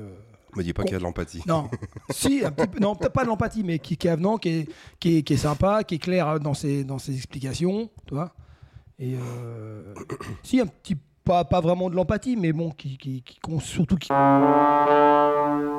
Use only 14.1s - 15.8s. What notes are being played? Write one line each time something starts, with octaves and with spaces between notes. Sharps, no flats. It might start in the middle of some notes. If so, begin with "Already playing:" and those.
Already playing: C#3
D3
D3
D3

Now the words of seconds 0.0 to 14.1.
euh, Me dis pas qu'il y a de l'empathie. Non, si, un petit peu, non, peut-être pas de l'empathie, mais qui, qui est avenant, qui est, qui est, qui est sympa, qui est clair dans ses, dans ses explications, tu vois. Et euh, si, un petit pas, pas vraiment de l'empathie, mais bon, qui, qui, qui surtout qui